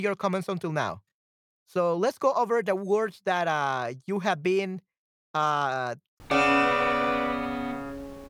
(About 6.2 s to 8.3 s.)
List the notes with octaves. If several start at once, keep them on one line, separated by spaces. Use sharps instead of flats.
C#3 B3 D5 F#5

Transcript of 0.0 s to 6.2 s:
your comments until now. So let's go over the words that uh, you have been uh,